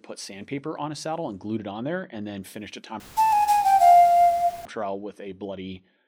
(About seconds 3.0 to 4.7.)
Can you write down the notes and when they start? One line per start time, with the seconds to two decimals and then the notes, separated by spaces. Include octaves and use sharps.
3.17 A5
3.32 G#5
3.48 G#5
3.64 G5
3.80 F5